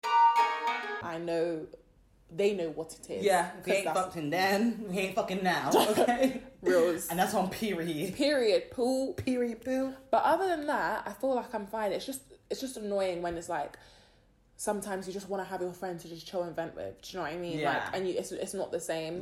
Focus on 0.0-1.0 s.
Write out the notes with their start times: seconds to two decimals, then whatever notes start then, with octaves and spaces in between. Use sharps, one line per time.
0.03 B4 A#5 D6
0.36 D#4 A#4 G#5 C#6
0.67 A#3 B3 F#5 G#5
0.83 G#4